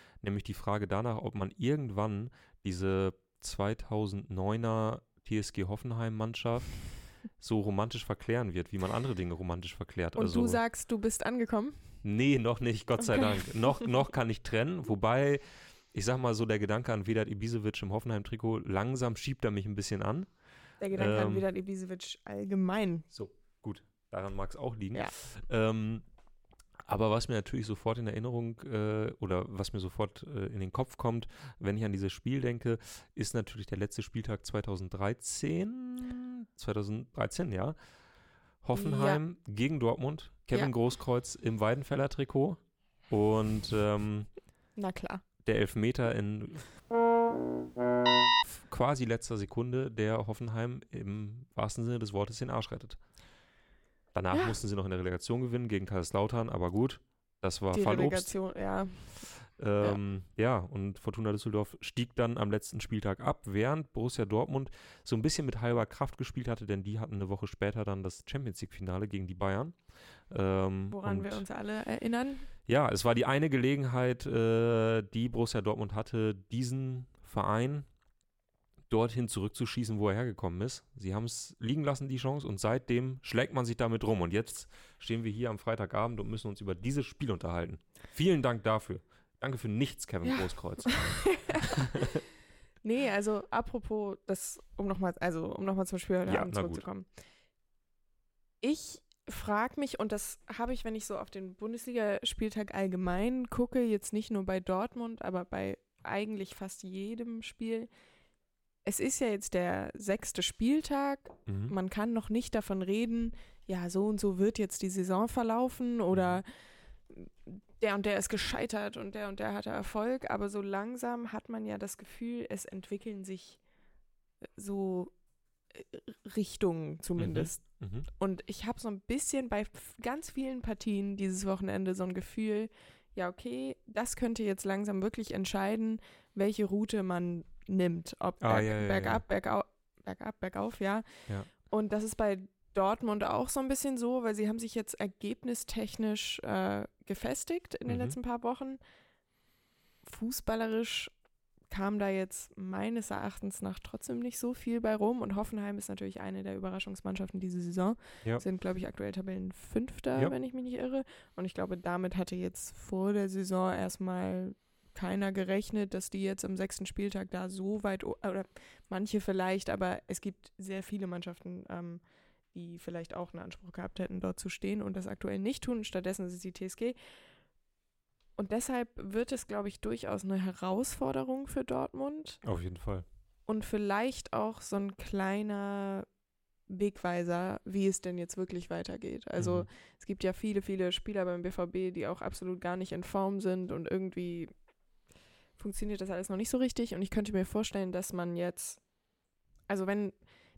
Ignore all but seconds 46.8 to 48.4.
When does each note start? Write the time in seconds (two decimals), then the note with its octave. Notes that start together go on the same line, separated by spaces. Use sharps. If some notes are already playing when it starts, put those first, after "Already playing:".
46.91 A#3
47.29 B1
47.77 B2
48.06 A#5 B5